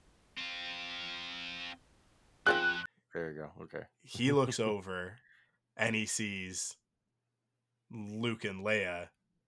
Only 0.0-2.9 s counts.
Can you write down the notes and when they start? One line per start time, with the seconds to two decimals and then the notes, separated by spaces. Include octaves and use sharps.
0.38 C4 F4
2.47 F2 C4 F4 G#4 F#6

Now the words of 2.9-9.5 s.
there you go. Okay, He looks over and he sees Luke and Leia